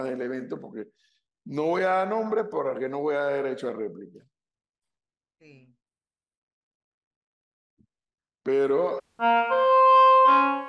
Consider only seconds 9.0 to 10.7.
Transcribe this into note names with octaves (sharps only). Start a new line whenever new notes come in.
A#3
C5
C#4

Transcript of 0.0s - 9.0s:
del evento porque no voy a dar nombre porque no voy a dar derecho a réplica. Sí. Pero